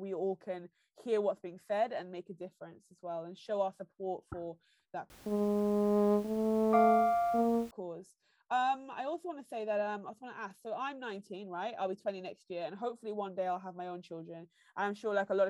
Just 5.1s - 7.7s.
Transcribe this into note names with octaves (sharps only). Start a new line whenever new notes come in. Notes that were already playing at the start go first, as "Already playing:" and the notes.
G#3
A3
F5 D6
A#3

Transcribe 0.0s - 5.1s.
we all can hear what's being said and make a difference as well and show our support for that